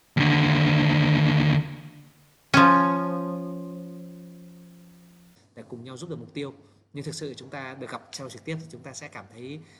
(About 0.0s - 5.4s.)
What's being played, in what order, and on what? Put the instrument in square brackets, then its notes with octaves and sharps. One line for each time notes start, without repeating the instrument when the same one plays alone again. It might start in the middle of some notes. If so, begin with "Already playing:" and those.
[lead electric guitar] D#2 D3
[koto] F3 C#4